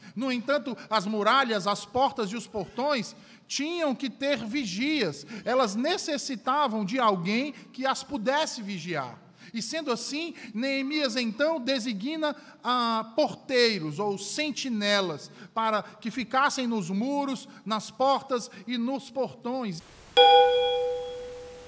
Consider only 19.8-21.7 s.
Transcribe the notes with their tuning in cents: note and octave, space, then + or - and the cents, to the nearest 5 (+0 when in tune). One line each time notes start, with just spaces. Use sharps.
B4 +0 G5 +45